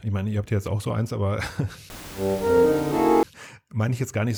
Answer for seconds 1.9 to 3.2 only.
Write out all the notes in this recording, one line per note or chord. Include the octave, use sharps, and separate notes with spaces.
G2
F2 A#4
D3 D#4
A#3 C#4 E4 F#4 G#4 A4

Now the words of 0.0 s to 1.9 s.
Ich meine, ihr habt jetzt auch so eins, aber